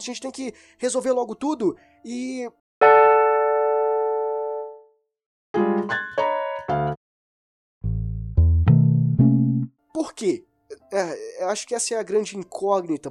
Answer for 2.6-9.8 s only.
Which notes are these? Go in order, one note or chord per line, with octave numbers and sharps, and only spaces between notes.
A4 D5 F#5 A5
G3 G#3 F4 G#4
C6 F#6 G#6 A6
C#5 D#5 A#5 B5
D2 F5
A1
E2
G2 B2 D#3 A3
C3 A3 A#3 C#4